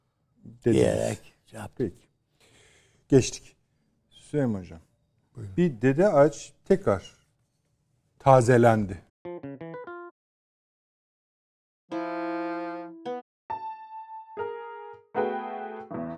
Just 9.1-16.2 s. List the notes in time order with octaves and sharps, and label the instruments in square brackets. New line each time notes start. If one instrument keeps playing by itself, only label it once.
[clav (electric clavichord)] F3
C#3
E3
B4
F4
[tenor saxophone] F3 [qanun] E4
[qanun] B3
[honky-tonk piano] A5
G#4 A#4
A3 B3 F#4 G#4 B4 G5
A1 E2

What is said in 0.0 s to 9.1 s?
dediniz. diyerek. Peki. Geçtik. Süleyman Hocam. Bir Dede Ağaç tekrar tazelendi.